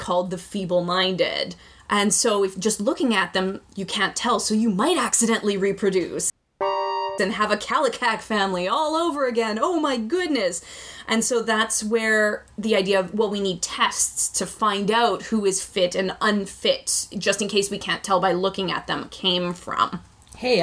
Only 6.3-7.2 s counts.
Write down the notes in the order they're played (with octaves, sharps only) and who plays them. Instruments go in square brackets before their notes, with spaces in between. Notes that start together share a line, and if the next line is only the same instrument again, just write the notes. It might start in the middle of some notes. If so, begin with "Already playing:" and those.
[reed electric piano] G4 B5 C#6 [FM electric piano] D5 [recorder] A#5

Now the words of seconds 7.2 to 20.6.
and have a Kallikak family all over again. Oh my goodness. And so, that's where the idea of, well, we need tests to find out who is fit and unfit, just in case we can't tell by looking at them, came from. Hey,